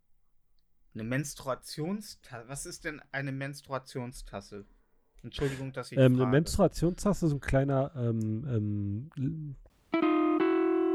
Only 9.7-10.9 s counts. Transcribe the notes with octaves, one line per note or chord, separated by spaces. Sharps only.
E4
D#4 F4
E4 F#4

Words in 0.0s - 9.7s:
Eine Menstruationstasse. Was ist denn eine Menstruationstasse? Entschuldigung, dass ich Ähm, eine frage. Menstruationstasse ist ein kleiner ähm, ähm,